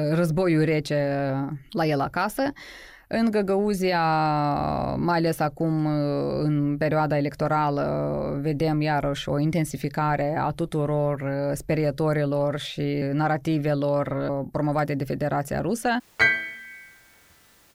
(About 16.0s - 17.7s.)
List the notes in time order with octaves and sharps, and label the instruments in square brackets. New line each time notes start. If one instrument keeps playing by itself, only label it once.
[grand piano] G6 B6 C#7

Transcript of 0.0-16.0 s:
războiul rece la el acasă. În Găgăuzia, mai ales acum în perioada electorală, vedem iarăși o intensificare a tuturor sperietorilor și narativelor promovate de Federația Rusă.